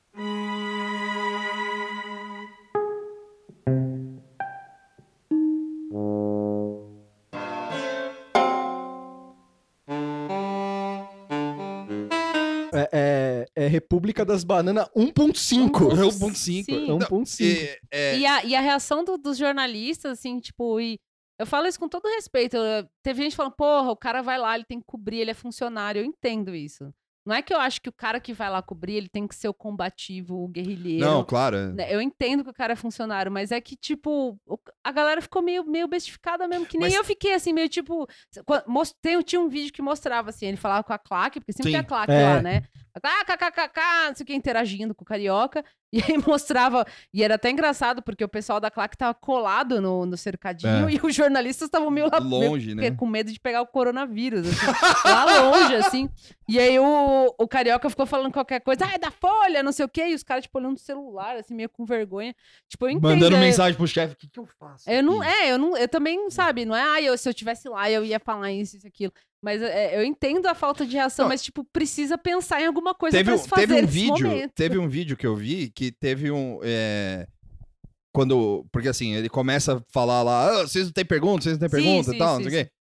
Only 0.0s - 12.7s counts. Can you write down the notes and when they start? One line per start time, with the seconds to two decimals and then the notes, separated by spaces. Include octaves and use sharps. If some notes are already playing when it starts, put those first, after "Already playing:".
0.19 G#3 B5
2.75 G#4
3.67 C3
4.40 G5
5.31 D#4
5.93 G#2
7.33 G2 A#2
7.70 A3 C4 C#4
8.35 F#3 C4 F5
9.89 D3
10.29 G3
11.30 D3
11.58 G3
11.88 G#2
12.11 E4
12.34 D#4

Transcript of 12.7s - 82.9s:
É, é, é República das Bananas 1.5. 1.5. Sim. Não, 1.5. e- é, E, a, e a reação do- dos jornalistas, assim, tipo, e eu falo isso com todo respeito. eu- teve gente falando, porra, o cara vai lá, ele tem que cobrir, ele é funcionário. Eu entendo isso. Não é que eu acho que o cara que vai lá cobrir, ele tem que ser o combativo, o guerrilheiro. Não, claro. é. né? Eu entendo que o cara é funcionário, mas é que, tipo, a galera ficou meio, meio bestificada mesmo, que nem Mas- eu fiquei, assim, meio tipo. tem- tinha um vídeo que mostrava, assim, ele falava com a claque, porque sempre Sim. tem a claque É. lá, né? Ah, kkkk, não sei o que, interagindo com o carioca. E aí mostrava. E era até engraçado, porque o pessoal da claque tava colado no, no cercadinho É. e os jornalistas estavam meio lá Longe, meio né? com medo de pegar o coronavírus, assim, lá longe, assim. E aí o, o carioca ficou falando qualquer coisa, ah, é da Folha, não sei o quê, e os caras, tipo, olhando no celular, assim, meio com vergonha. Tipo, eu entendo. Mandando é- mensagem pro chefe, o que, que eu faço? Eu não, é, eu não, eu também, sabe, não é, ah, eu, se eu tivesse lá, eu ia falar isso, isso, aquilo. Mas é, eu entendo a falta de reação, Não. mas, tipo, precisa pensar em alguma coisa teve, pra se fazer teve um vídeo, momento. teve um vídeo que eu vi que teve um é, quando, porque assim, ele começa a falar lá, "Ah, vocês não têm pergunta, vocês não têm pergunta e tal, sim, não sei o quê.